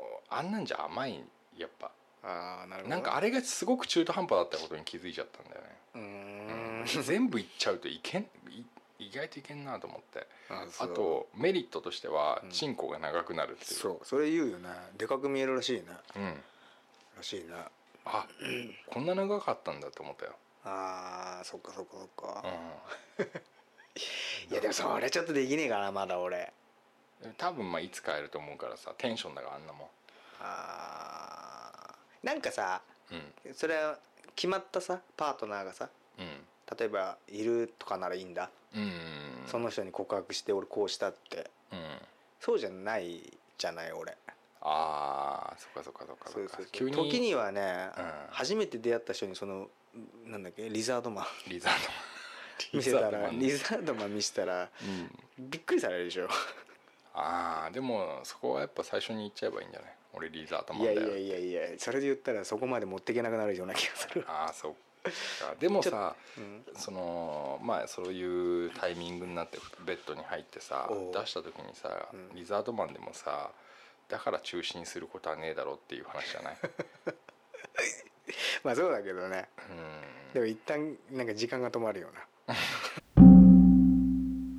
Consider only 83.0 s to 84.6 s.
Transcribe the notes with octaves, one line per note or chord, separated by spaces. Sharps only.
A#1 F#3 C4